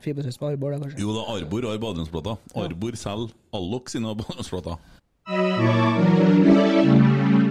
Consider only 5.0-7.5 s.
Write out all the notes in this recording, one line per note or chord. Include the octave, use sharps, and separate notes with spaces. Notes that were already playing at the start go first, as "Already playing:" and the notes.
F#3 D#5 B5 E6
A#2 E4 C#5 A5 C#6 D6
E3 F#3 D4 A#4
G3 C#4 E4 A4 D5 E5
C#3 G3 A3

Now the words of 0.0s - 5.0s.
Fibo Trespo Arbor, det, kanskje. Jo da, Arbor har baderomsplata. Arbor selger Allok sine baderomsplater.